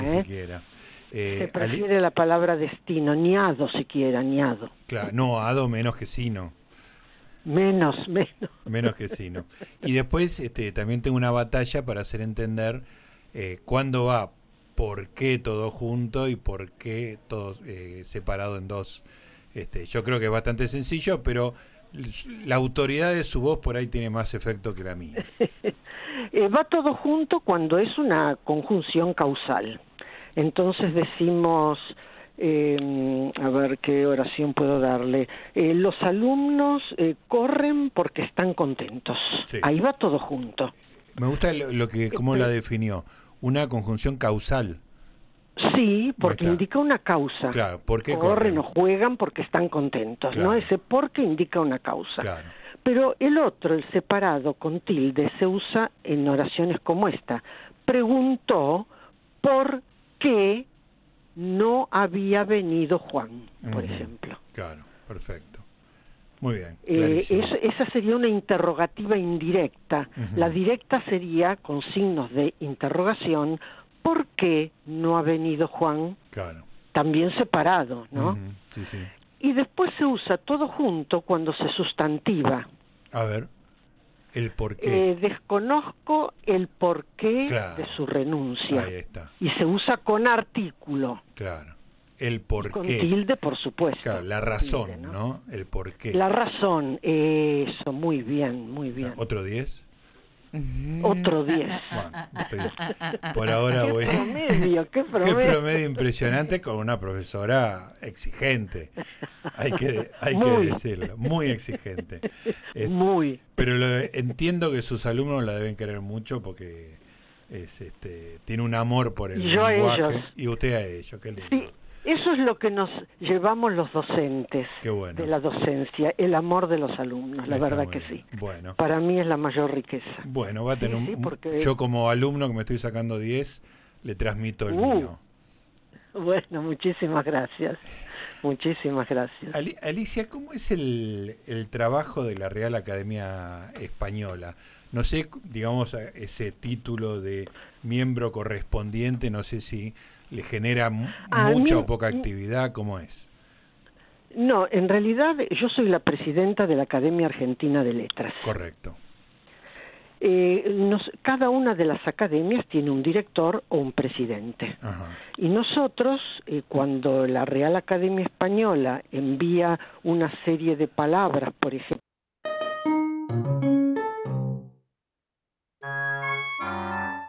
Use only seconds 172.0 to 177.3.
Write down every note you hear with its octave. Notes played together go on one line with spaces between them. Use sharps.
D#5
D#5
D#4
A#2
C#3
C#4
A4
C2
C#3 G#6
C#6
F#2 G3 F4
A5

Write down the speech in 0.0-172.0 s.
Ni ¿eh? siquiera. se eh, prefiere la palabra destino, ni hado siquiera, ni hado. Claro, no, hado menos que sino. Menos, menos. Menos que sí, ¿no? Y después este, también tengo una batalla para hacer entender eh, cuándo va, por qué todo junto y por qué todo eh, separado en dos. Este, yo creo que es bastante sencillo, pero la autoridad de su voz por ahí tiene más efecto que la mía. Eh, va todo junto cuando es una conjunción causal. Entonces decimos eh, a ver qué oración puedo darle. Eh, los alumnos eh, corren porque están contentos. Ahí va todo junto. Me gusta lo, que, cómo la definió. Una conjunción causal. Sí, porque indica una causa. Claro, porque corren, o juegan porque están contentos, ¿no? Ese porque indica una causa. Claro. Pero el otro, el separado con tilde, se usa en oraciones como esta. Preguntó por qué no había venido Juan, por ejemplo. Claro, perfecto. Muy bien. Eh, esa sería una interrogativa indirecta. La directa sería con signos de interrogación. ¿Por qué no ha venido Juan? Claro. También separado, ¿no? sí, sí. Y después se usa todo junto cuando se sustantiva. A ver. El porqué. Eh, desconozco el porqué de su renuncia. Ahí está. Y se usa con artículo. Claro. El porqué. Con tilde, por supuesto. Claro, la razón, ¿no? El porqué. La razón, eso, muy bien, muy bien. ¿Otro 10? Otro 10. Bueno, por ahora voy. ¿Qué promedio? ¿Qué promedio? Qué promedio impresionante con una profesora exigente. Hay que, hay que decirlo. Muy exigente. Este, muy. Pero lo, entiendo que sus alumnos la deben querer mucho porque es, este, tiene un amor por el lenguaje. Y usted a ellos. Qué lindo. Eso es lo que nos llevamos los docentes de la docencia, el amor de los alumnos, la verdad que sí. Bueno. Para mí es la mayor riqueza. Bueno, va a tener un, yo como alumno que me estoy sacando 10, le transmito el uh. mío. Bueno, muchísimas gracias. Muchísimas gracias. Alicia, ¿cómo es el, el trabajo de la Real Academia Española? No sé, digamos, ese título de miembro correspondiente, no sé si le genera mucha o poca actividad, ¿cómo es? No, en realidad yo soy la presidenta de la Academia Argentina de Letras. Correcto. Eh, nos, cada una de las academias tiene un director o un presidente. Y nosotros, eh, cuando la Real Academia Española envía una serie de palabras, por ejemplo,